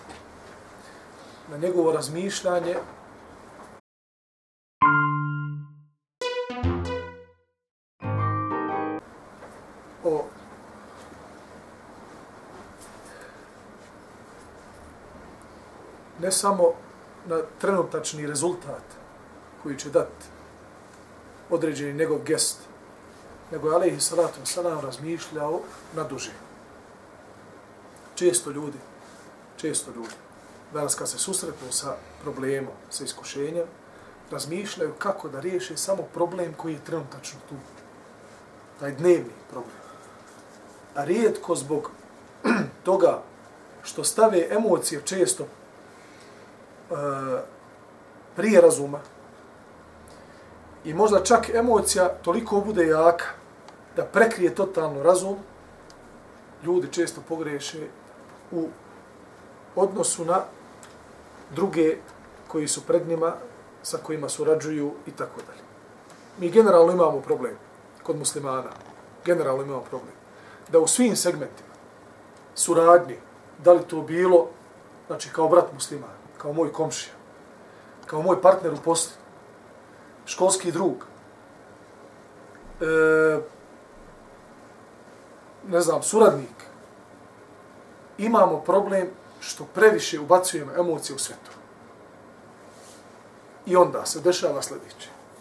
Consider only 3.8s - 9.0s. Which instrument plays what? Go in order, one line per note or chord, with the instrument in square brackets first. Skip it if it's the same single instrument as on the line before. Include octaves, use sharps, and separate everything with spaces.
[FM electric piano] D3 [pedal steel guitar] C6 F6
[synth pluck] B4
B3
F2
B4
[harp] G#1 C4 D#7
C6 D6 G6 A#6
B3 D#4 G4 A4 A#4
G#4 B4 C#5 D#5 G5